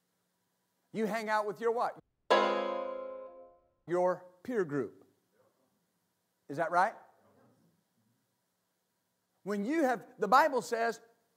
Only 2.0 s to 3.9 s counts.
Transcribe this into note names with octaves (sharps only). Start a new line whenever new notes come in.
G#3 C4 F4 B4 C#5